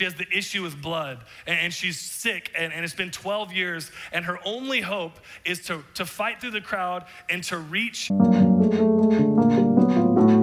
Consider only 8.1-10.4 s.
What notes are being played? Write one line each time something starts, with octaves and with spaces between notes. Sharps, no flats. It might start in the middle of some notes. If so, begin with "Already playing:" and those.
Already playing: G2
F#2 A#3
F#2
G#3 A3
G#3 A3
G#3 A3
D3
A#2 A#3
G3
F#3 B3
A2 F4
A2 F#4